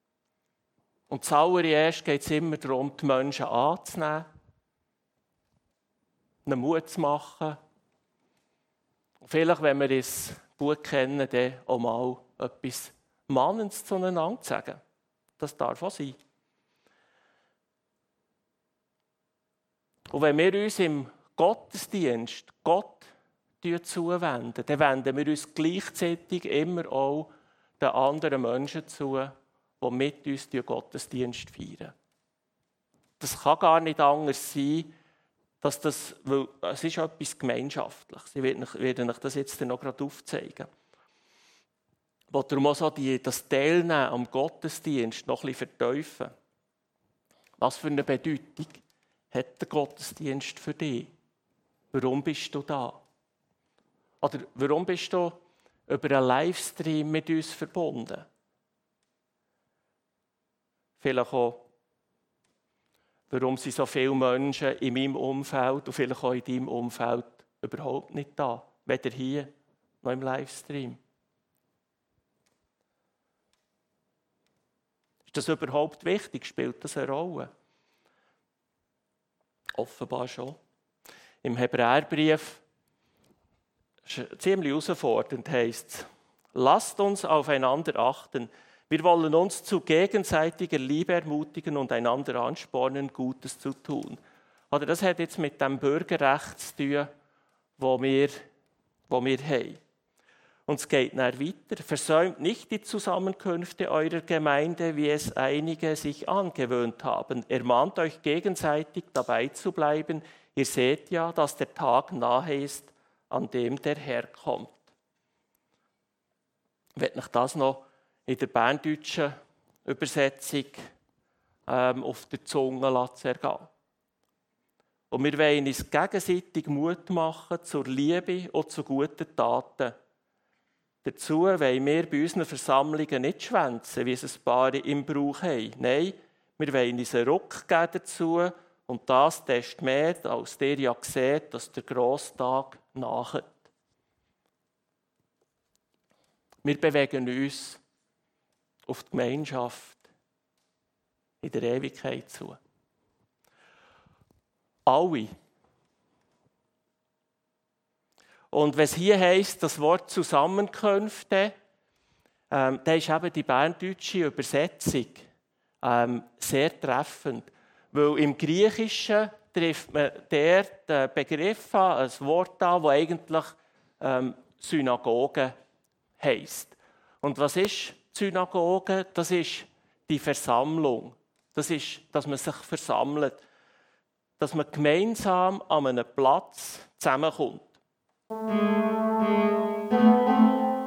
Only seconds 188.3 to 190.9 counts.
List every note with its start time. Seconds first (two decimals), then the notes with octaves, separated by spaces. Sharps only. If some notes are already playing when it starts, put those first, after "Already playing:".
Already playing: A3
188.49 G#3
189.20 G#3
189.91 A3 B3
190.26 A3 C4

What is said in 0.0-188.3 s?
Und zuallererst geht es immer darum, die Menschen anzunehmen, ihnen Mut zu machen. vielleicht, wenn wir das Buch kennen, dann auch mal etwas Mahnendes zueinander zu sagen. Das darf auch sein. Und wenn wir uns im Gottesdienst Gott zuwenden, dann wenden wir uns gleichzeitig immer auch den anderen Menschen zu, die mit uns den Gottesdienst feiern. Das kann gar nicht anders sein, dass das, weil es ist etwas Gemeinschaftliches. Ich werde euch das jetzt noch gerade aufzeigen. wo darum auch so die, das Teilnehmen am Gottesdienst noch bisschen verteufeln. Was für eine Bedeutung hat der Gottesdienst für dich? Warum bist du da? Oder warum bist du über einen Livestream mit uns verbunden? Vielleicht auch, warum sind so viele Menschen in meinem Umfeld und vielleicht auch in deinem Umfeld überhaupt nicht da, weder hier noch im Livestream. Ist das überhaupt wichtig? Spielt das eine Rolle? Offenbar schon. Im Hebräerbrief ziemlich herausfordernd heißt es, lasst uns aufeinander achten. Wir wollen uns zu gegenseitiger Liebe ermutigen und einander anspornen, Gutes zu tun. Oder das hat jetzt mit dem Bürgerrecht zu tun, wo wir, wo wir haben. Und es geht dann weiter. Versäumt nicht die Zusammenkünfte eurer Gemeinde, wie es einige sich angewöhnt haben. Ermahnt euch gegenseitig dabei zu bleiben. Ihr seht ja, dass der Tag nahe ist, an dem der Herr kommt. Ich werde euch das noch in der berndeutschen Übersetzung ähm, auf der Zunge zergehen. Und wir wollen uns gegenseitig Mut machen zur Liebe und zu guten Taten Dazu wollen wir bei unseren Versammlungen nicht schwänzen, wie es ein paar im Brauch haben. Nein, wir wollen uns einen Ruck geben dazu und das desto mehr, als der ja sieht, dass der Grosstag nachher. Wir bewegen uns auf die Gemeinschaft in der Ewigkeit zu. Alle Und es hier heißt, das Wort Zusammenkünfte, ähm, da ist eben die berndeutsche Übersetzung ähm, sehr treffend. Weil im Griechischen trifft man der den Begriff an, ein Wort an, das eigentlich ähm, Synagoge heisst. Und was ist Synagoge? Das ist die Versammlung. Das ist, dass man sich versammelt. Dass man gemeinsam an einem Platz zusammenkommt.